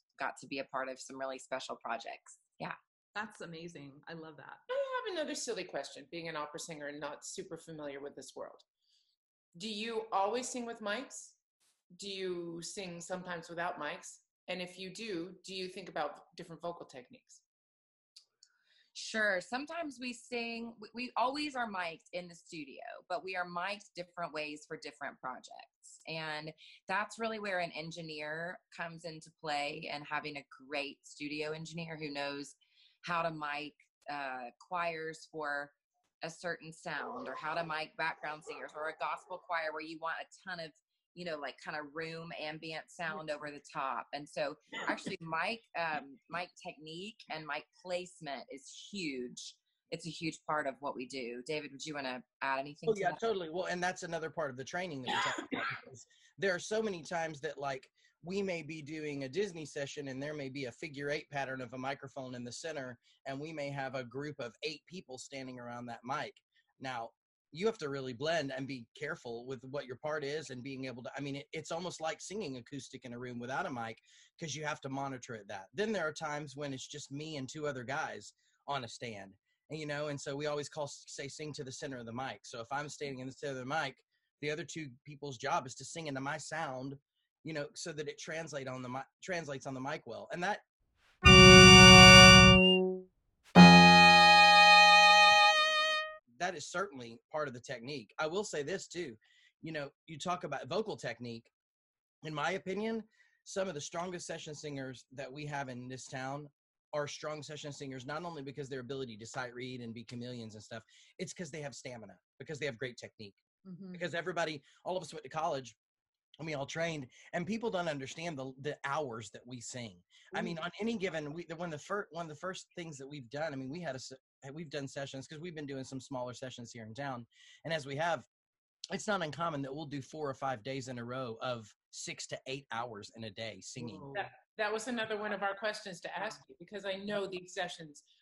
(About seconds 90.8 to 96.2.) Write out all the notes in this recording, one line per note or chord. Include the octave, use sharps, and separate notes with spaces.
D#1 C2 A#2 F#3 F#4 F#5 D6 F7
F2 D#5 G#5